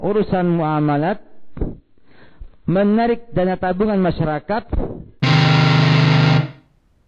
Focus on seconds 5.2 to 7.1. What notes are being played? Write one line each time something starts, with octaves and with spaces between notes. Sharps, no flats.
C3 D#3